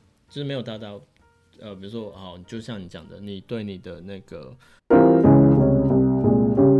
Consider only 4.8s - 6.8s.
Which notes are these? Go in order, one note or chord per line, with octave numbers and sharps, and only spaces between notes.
E3 G3 C4 F4 A#4
C#2 C#3 E3 G#3 C#4
C#2 C3 G3 C#4
C2 C3 G3
C2 A#2 G#3
C#3 G3 C#4 G4